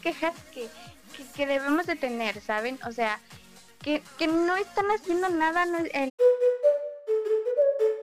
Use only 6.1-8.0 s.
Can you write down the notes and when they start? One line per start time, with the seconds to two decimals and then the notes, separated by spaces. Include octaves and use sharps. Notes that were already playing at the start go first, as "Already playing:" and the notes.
6.19 B4
6.41 B4
6.63 D5
7.07 A4
7.25 G#4
7.29 A4
7.45 B4
7.57 D5
7.62 C#5
7.79 A4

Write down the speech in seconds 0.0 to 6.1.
quejas que, que, debemos de tener, ¿saben? O sea, que, que no están haciendo nada